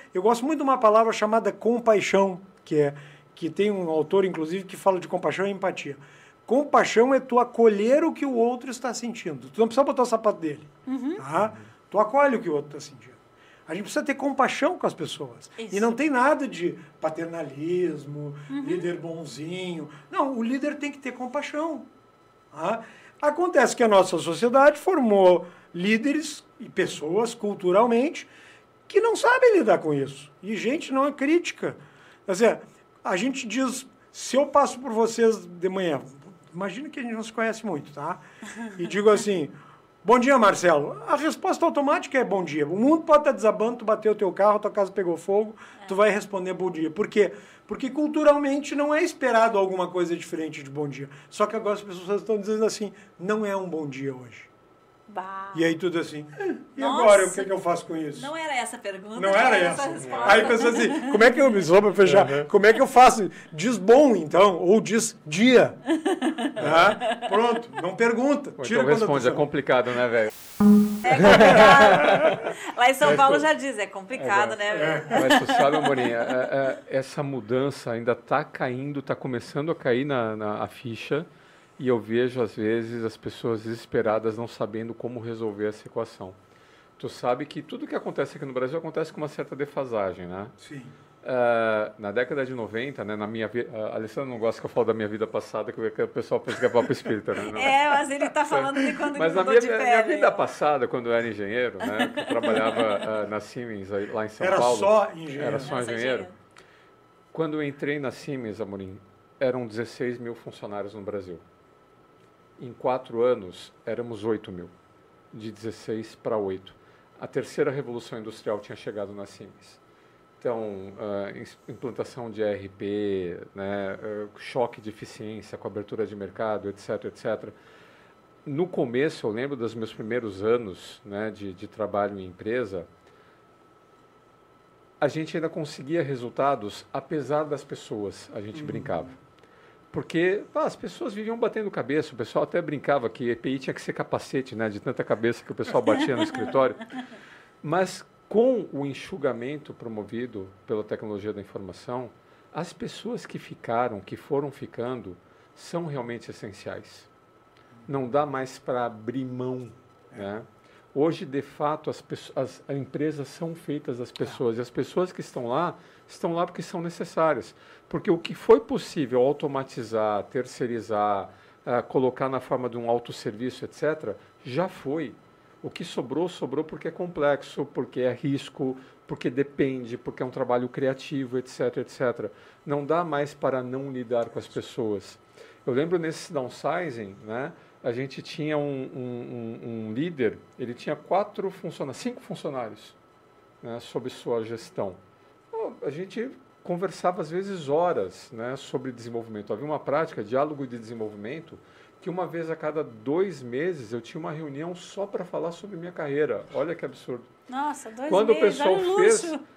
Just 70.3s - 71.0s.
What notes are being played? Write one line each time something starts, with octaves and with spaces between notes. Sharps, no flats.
G#3